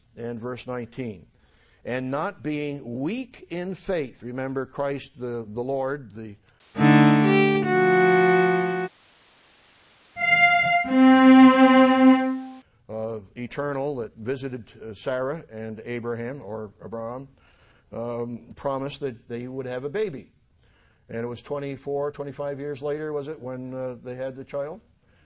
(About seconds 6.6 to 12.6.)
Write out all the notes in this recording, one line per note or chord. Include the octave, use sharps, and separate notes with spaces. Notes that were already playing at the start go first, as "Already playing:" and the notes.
D3 A3 D#4
G4
F3 F#4
F5
C4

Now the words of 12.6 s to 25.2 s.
uh, eternal that visited uh, Sarah and Abraham, or Abraham, um, promised that they would have a baby. And it was 24, 25 years later, was it, when uh, they had the child?